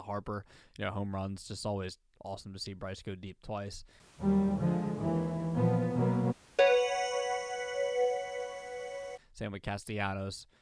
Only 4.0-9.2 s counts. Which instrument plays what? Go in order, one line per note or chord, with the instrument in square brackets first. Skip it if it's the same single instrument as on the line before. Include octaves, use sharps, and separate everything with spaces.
[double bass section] D#2 F#3 G3
D3 F3 G#3
D#2 E3
A#2 F3 B3
B2 F#3 A#3 B3
[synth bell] B4 C#5 F#5